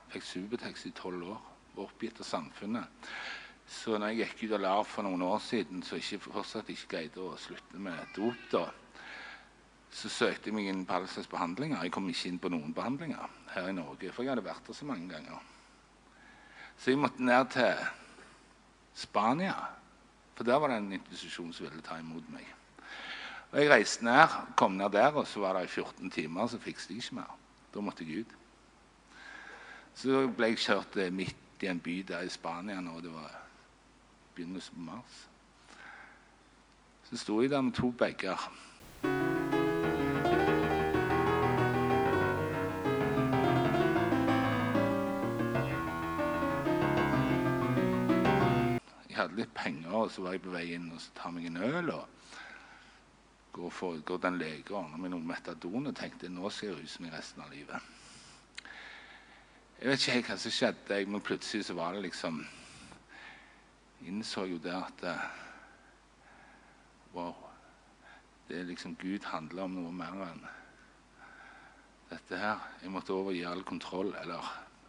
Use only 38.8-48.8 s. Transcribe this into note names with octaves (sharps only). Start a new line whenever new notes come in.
C#3 F#4
E3
C#3
E3 G#4
E3
D#2
C#3
D#2
F4
D#2 F#4
G4
D#2 G#4
D#2
G4
D#2
E1 F#4
E2 G4
E1 G#4
B2 G4
B2 F#4
E2 G4
F#2 G4
G1
F#4
G1
D#3
F#2
F#2
C3 G#4
D2
C3
E1 G4
F4
C3
F4
D2
F4
E3 F#4
A1 F4
E3 C4
A1 C4
A1
B3
A1
G3 C#4
G3
G3
A#2
A#2
C2
E2
E2
E2
E2 D4
E2
C#4
C#3
F3 D#4
C#2
C#2
C3
F3
C3
B2
F#3
B2
F#3 E4
C#2 G4
B2 F4